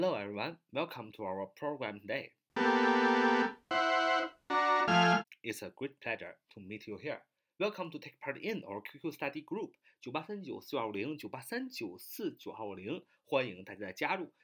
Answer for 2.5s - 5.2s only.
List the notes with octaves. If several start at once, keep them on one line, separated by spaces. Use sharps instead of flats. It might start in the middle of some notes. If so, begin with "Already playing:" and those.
A#3 B3 G4 A4
E4 C5 F#5
D4 F#4 A#5
F3 A3 F5 G#5 F6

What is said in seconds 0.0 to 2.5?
Hello everyone, welcome to our program today.